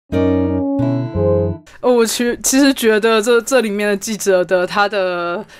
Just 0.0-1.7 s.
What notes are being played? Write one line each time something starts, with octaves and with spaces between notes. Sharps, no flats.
F#2 C#4 D#4 A#4 D5
C#4
B2 D3 E4
F#2 E3 G#4 C5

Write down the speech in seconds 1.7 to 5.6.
哦，我其其实觉得这这里面的记者的他的